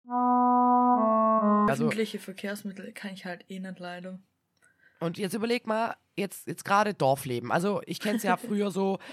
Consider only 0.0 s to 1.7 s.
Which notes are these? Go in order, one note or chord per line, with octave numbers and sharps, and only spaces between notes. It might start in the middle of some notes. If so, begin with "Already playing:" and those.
B3
A3
G#3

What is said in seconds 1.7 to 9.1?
Also, öffentliche Verkehrsmittel kann ich halt eh nicht leiden. Und jetzt überleg mal, jetzt, jetzt gerade Dorfleben. Also ich kenne es ja früher so,